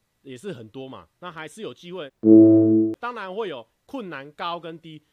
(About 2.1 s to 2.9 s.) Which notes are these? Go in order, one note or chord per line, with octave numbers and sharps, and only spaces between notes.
A2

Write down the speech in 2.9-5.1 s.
当然会有困难高跟低。